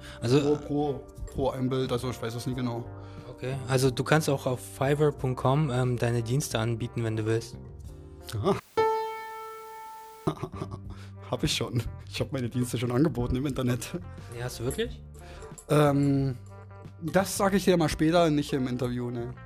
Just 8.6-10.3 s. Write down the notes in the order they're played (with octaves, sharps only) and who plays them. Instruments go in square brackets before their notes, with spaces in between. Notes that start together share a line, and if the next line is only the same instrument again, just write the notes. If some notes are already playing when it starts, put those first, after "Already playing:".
[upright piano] A4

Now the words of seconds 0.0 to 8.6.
Pro, Also, pro, pro ein Bild, also ich weiß es nicht genau. okay. Also du kannst auch auf fiverr.com ähm, deine Dienste anbieten, wenn du willst.